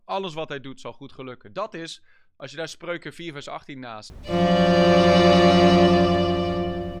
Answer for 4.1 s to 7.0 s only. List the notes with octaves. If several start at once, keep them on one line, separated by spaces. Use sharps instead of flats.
F#2 F3 D5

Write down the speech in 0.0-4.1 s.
Alles wat hij doet zal goed gelukken. Dat is als je daar spreuken 4 vers 18 naast